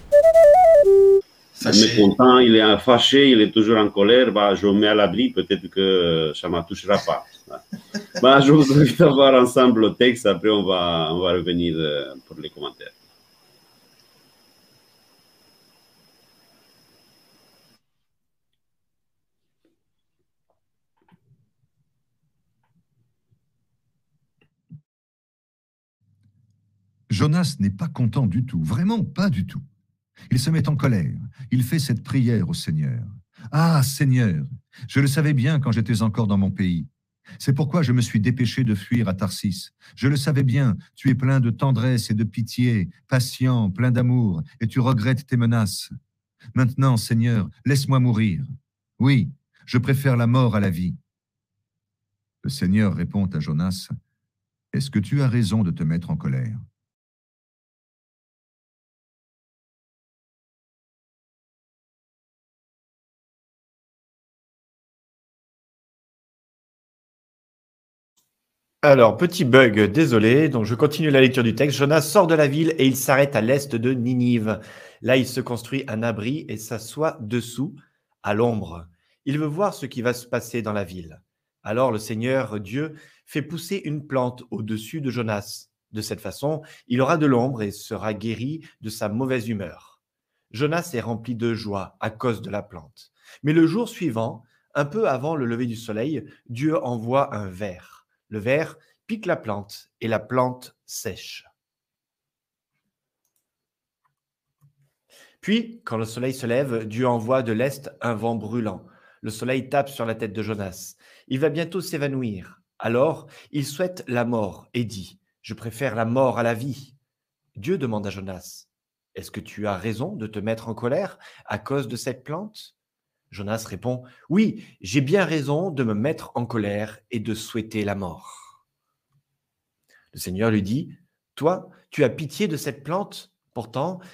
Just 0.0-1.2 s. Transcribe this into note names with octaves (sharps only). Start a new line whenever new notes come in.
D5
E5
E5
D5
F#5
E5
D5
G4